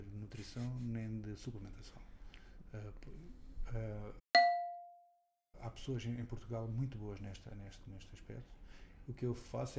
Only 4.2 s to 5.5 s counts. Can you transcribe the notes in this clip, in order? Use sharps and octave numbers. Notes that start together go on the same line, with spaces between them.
F5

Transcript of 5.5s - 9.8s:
há pessoas em, em, Portugal muito boas nesta, neste, neste aspecto. O que eu faço